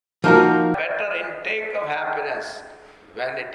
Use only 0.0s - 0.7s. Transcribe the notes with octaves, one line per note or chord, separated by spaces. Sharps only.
F3 A#3 D#4 F#4 A#4